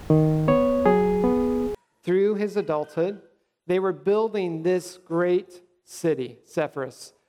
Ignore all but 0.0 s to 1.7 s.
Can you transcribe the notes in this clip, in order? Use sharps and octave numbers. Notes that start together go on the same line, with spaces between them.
D#3
B3 C#5
F#3 G#4
B3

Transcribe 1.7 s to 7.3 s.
through his adulthood, they were building this great city, Sepphoris,